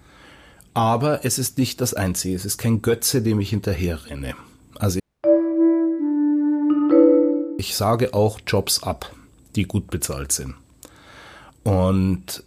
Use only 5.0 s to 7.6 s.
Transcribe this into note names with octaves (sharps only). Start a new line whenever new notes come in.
E4 D5
E4
D4
D#4
E4 B4 C#5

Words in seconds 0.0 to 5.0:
aber es ist nicht das Einzige. Es ist kein Götze, dem ich hinterher renne. Also